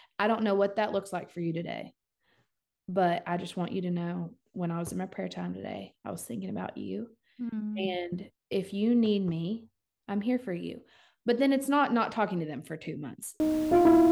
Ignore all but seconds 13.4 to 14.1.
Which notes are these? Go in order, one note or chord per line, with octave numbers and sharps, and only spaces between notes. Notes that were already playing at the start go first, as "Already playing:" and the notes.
Already playing: D#4
F4
E4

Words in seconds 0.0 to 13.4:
I don't know what that looks like for you today, but I just want you to know when I was in my prayer time today, I was thinking about you. Mm. And if you need me, I'm here for you. But then it's not not talking to them for two months.